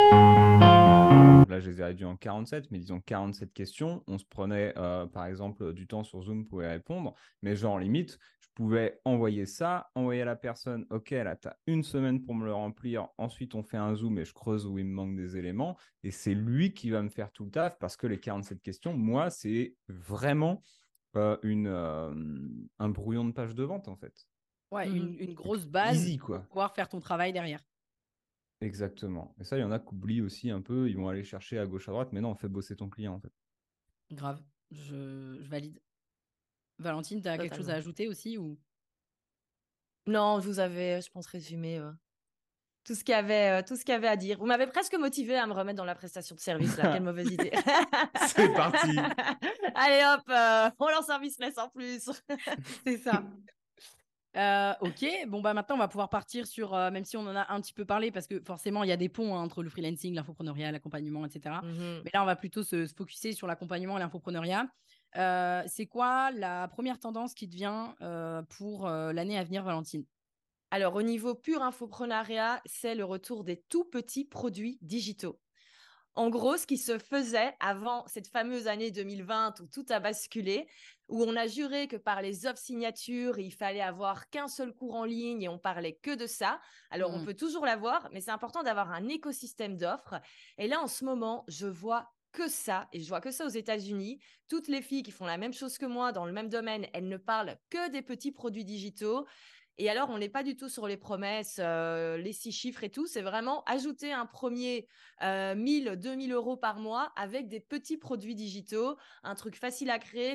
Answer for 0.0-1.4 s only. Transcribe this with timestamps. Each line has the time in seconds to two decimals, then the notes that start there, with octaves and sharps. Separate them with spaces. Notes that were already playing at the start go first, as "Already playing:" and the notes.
Already playing: G#4
0.12 G#2
0.37 G#2
0.61 F3 F4
0.86 F2
1.10 C#3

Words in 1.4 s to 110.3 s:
Là, je les ai réduits en 47, mais disons 47 questions. On se prenait, euh, par exemple, du temps sur Zoom pour y répondre. Mais genre, limite, je pouvais envoyer ça, envoyer à la personne, OK, là, tu as une semaine pour me le remplir. Ensuite, on fait un Zoom et je creuse où il me manque des éléments. Et c'est lui qui va me faire tout le taf parce que les 47 questions, moi, c'est vraiment euh, une, euh, un brouillon de page de vente, en fait. Ouais, une, mmh. grosse base pour pouvoir faire ton travail derrière. Exactement. Et ça, il y en a qui oublient aussi un peu, ils vont aller chercher à gauche, à droite, mais non, on fait bosser ton client en fait. Grave, je, valide. Valentine, tu as quelque chose à ajouter aussi ou? Non, vous avez, je pense, résumé euh, tout ce qu'il y avait, euh, tout ce qu'il y avait à dire. Vous m'avez presque motivé à me remettre dans la prestation de service. Là. Quelle mauvaise idée. C'est parti. Allez hop, euh, on lance un business en plus. C'est ça. Euh, ok, bon bah maintenant on va pouvoir partir sur, euh, même si on en a un petit peu parlé, parce que forcément il y a des ponts hein, entre le freelancing, l'infopreneuriat, l'accompagnement, etc. Mmh Mais là on va plutôt se, se focuser sur l'accompagnement et l'infopreneuriat. Euh, c'est quoi la première tendance qui devient pour l'année à venir, Valentine? Alors au niveau pur infopreneuriat, c'est le retour des tout petits produits digitaux. En gros, ce qui se faisait avant cette fameuse année 2020 où tout a basculé, où on a juré que par les offres signatures, il fallait avoir qu'un seul cours en ligne et on parlait que de ça. Alors, on mmh. peut toujours l'avoir, mais c'est important d'avoir un écosystème d'offres. Et là, en ce moment, je vois que ça, et je vois que ça aux États-Unis. Toutes les filles qui font la même chose que moi dans le même domaine, elles ne parlent que des petits produits digitaux. Et alors, on n'est pas du tout sur les promesses, euh, les six chiffres et tout. C'est vraiment ajouter un premier 1000, 2000 euros par mois avec des petits produits digitaux, un truc facile à créer,